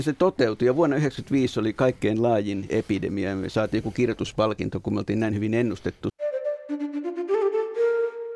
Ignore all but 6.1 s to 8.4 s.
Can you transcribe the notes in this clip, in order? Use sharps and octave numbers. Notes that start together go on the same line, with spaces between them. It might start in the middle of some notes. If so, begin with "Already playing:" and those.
D5
C5
D5
D4
D4
D4
F4
F4
G4
A4
G4
A4
A#4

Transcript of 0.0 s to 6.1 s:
se toteutui ja vuonna 1995 oli kaikkein laajin epidemia. Me saatiin joku kirjoituspalkinto, kun me oltiin näin hyvin ennustettu